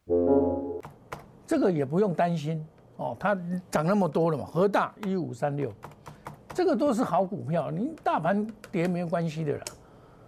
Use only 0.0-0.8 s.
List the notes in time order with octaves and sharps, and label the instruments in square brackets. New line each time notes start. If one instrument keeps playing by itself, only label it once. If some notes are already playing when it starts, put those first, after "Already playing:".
[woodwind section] F2
C#3